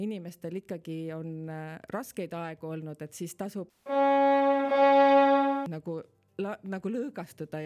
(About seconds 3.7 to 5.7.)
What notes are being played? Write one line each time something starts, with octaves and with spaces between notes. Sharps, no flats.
C#4
C#4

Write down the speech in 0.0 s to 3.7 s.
inimestel ikkagi on raskeid aegu olnud, et siis tasub